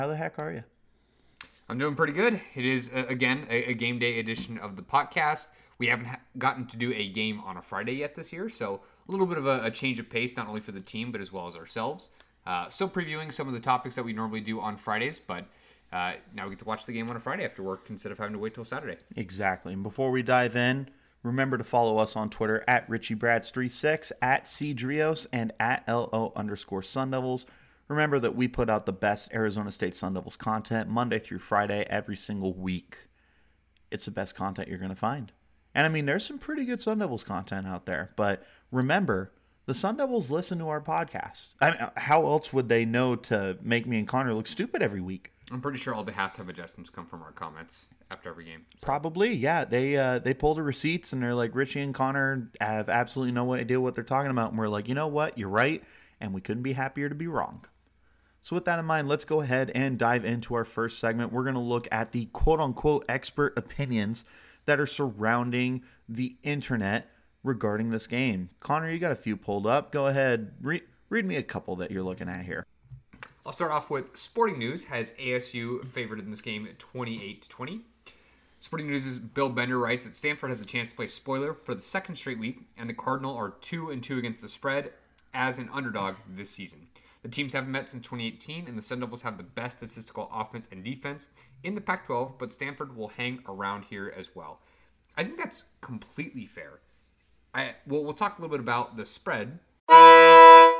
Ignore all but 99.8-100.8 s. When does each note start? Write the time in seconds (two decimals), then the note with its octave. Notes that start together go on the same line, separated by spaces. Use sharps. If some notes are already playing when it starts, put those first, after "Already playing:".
99.91 E4 B4 B5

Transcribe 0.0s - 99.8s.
the heck are you? I'm doing pretty good. It is, uh, again, a, a, game day edition of the podcast. We haven't ha- gotten to do a game on a Friday yet this year, so a little bit of a, a change of pace, not only for the team, but as well as ourselves. Uh, still previewing some of the topics that we normally do on Fridays, but uh, now we get to watch the game on a Friday after work instead of having to wait till Saturday. Exactly. And before we dive in, remember to follow us on Twitter at RichieBrads36, at CDrios, and at LO underscore Sun Devils. Remember that we put out the best Arizona State Sun Devils content Monday through Friday every single week. It's the best content you're going to find. And I mean, there's some pretty good Sun Devils content out there. But remember, the Sun Devils listen to our podcast. I mean, how else would they know to make me and Connor look stupid every week? I'm pretty sure all the halftime adjustments come from our comments after every game. So. Probably, yeah. They uh, they pull the receipts and they're like, Richie and Connor have absolutely no idea what they're talking about. And we're like, you know what? You're right. And we couldn't be happier to be wrong. So, with that in mind, let's go ahead and dive into our first segment. We're going to look at the quote unquote expert opinions that are surrounding the internet regarding this game. Connor, you got a few pulled up. Go ahead, re- read me a couple that you're looking at here. I'll start off with Sporting News has ASU favored in this game 28 to 20. Sporting News' Bill Bender writes that Stanford has a chance to play spoiler for the second straight week, and the Cardinal are 2 and 2 against the spread as an underdog this season. The teams haven't met since 2018, and the Sun Devils have the best statistical offense and defense in the Pac 12, but Stanford will hang around here as well. I think that's completely fair. I, well, we'll talk a little bit about the spread